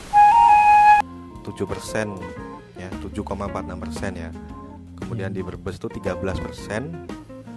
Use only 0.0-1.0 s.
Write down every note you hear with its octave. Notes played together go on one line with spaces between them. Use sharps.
G#5
A#5
G#5